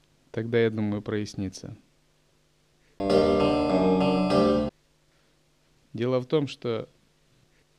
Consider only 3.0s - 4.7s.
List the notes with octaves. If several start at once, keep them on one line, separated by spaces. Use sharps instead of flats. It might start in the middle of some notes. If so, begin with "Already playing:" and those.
Already playing: G2
D#2 G3 G4
D3
F#2
D3
D2 G3 G4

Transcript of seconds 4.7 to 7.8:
Дело в том, что